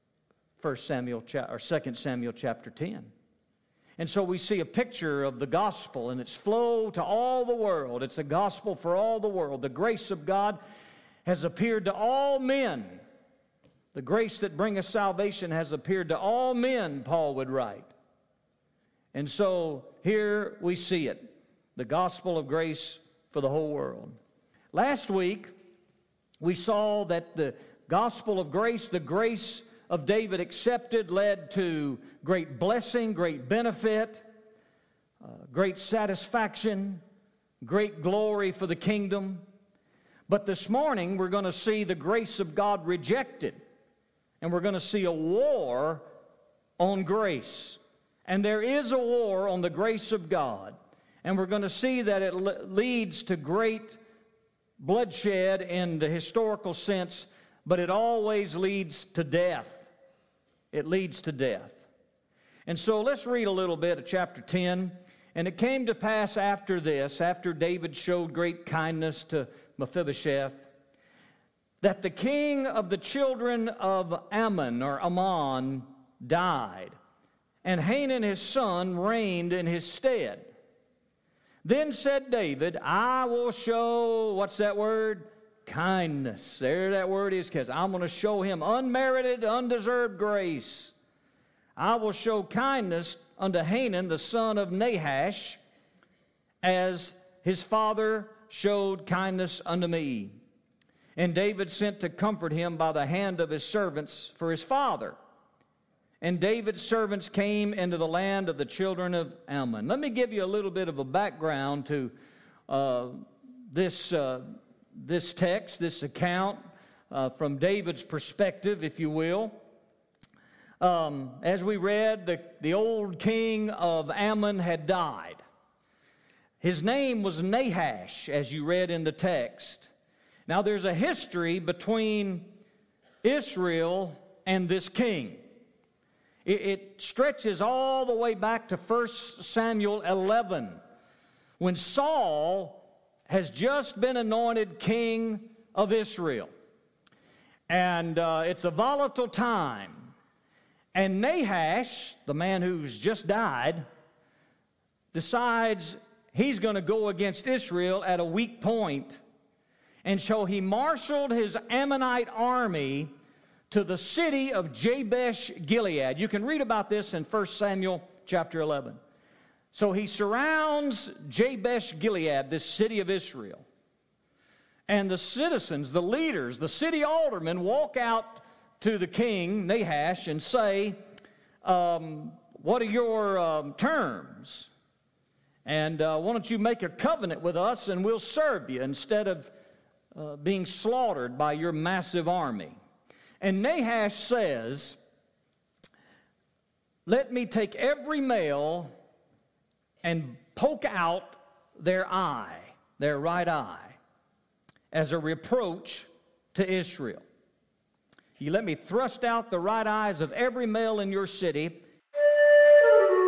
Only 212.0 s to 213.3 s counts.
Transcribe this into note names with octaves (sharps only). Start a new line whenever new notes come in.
D5
A#4
A4
G4
F#4